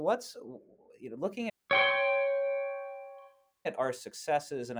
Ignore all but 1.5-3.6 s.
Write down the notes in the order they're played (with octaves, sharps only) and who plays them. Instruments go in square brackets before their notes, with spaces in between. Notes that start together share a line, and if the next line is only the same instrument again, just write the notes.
[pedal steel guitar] C#5 G5 C6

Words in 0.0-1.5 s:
what's you know, looking